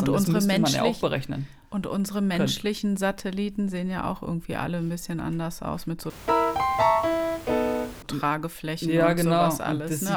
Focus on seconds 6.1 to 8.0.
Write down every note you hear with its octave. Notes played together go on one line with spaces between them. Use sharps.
E4 A#4 A#5 B5 E6
G5 C6
E5 A5 A#5 C#6
E4
B3 D#4 A4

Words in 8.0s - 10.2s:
Trageflächen Ja, und genau. sowas Und alles. das Ne?